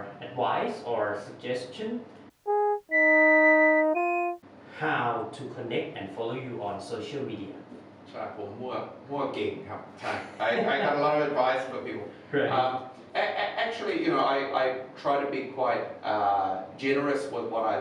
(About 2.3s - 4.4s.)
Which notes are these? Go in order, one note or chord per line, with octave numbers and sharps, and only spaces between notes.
G#4
D#4 B6
F4 D#7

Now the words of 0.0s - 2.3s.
advice or suggestion